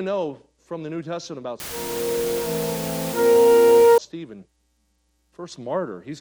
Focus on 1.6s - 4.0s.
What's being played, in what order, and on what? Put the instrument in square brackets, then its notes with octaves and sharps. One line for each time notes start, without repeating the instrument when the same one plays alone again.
[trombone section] D3 F3 A3 C4 A#4
E3 A3 C4
A#2 F3 C4 A#4